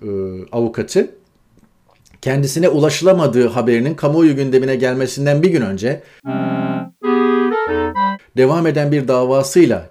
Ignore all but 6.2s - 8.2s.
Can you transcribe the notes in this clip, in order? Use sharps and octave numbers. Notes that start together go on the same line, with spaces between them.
C3 F3 G3 G#3 C4 C#4
B3 G4 G#4
A4 A#4
E2 D#4 A4
G3 C5 B5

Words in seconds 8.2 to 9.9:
devam eden bir davasıyla